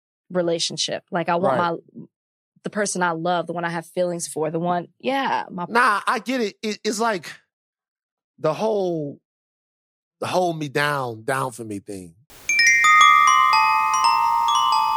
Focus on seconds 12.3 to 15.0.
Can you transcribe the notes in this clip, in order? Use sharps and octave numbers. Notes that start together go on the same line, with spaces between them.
D7
A#6
C7
D#6
D6
C6
A5
C6
A#5
D6
C6
A5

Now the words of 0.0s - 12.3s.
relationship. Like I want Right. my, the person I love, the one I have feelings for, the one, yeah, my nah, I get it. it. It's like the whole the hold me down, down for me thing.